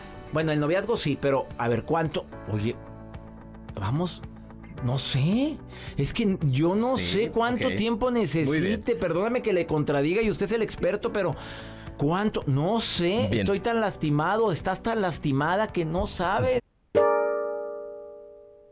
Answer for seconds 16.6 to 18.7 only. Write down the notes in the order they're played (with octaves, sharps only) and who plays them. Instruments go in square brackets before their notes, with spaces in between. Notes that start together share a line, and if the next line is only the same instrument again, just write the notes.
[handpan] G#4 A#4 D5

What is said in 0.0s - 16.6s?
Bueno, el noviazgo sí, pero a ver, ¿cuánto? Oye, vamos, no sé. Es que yo no Sí, sé cuánto tiempo necesite. Perdóname que le contradiga y usted es el experto, pero ¿cuánto? No sé. Bien. Estoy tan lastimado, estás tan lastimada que no sabes.